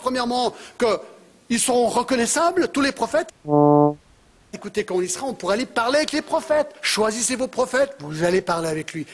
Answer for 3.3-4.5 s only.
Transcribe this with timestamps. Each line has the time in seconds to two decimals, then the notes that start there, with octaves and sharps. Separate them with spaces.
3.47 D3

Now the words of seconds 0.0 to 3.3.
Premièrement, que ils seront reconnaissables, tous les prophètes.